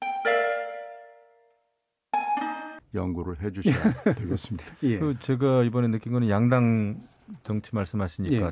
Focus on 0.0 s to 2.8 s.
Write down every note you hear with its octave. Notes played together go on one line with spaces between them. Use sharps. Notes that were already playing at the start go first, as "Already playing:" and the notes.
G5
A#4 D5 E5 F5
G#5
D4 D#4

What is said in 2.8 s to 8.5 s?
연구를 해 주셔야 되겠습니다. 예. 그 제가 이번에 느낀 거는 양당 정치 말씀하시니까 예.